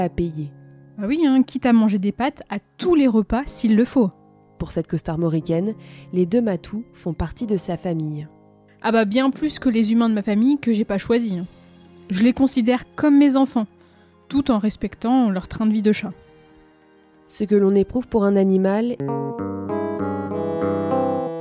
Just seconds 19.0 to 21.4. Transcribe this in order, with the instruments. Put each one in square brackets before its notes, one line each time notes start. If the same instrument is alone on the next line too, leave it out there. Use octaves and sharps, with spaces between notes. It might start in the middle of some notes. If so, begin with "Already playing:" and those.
Already playing: [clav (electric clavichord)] C#3
A#3
G2
[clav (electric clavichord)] G#3 [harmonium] E4
[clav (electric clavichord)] G2 [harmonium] C#4
[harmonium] E3 [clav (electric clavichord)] G#3
[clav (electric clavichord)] G2
C4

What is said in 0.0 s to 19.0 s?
à payer. Ah oui, hein, quitte à manger des pâtes à tous les repas s'il le faut. Pour cette costard mauricaine, les deux matous font partie de sa famille. Ah bah bien plus que les humains de ma famille que j'ai pas choisis. Hein. Je les considère comme mes enfants, tout en respectant leur train de vie de chat. Ce que l'on éprouve pour un animal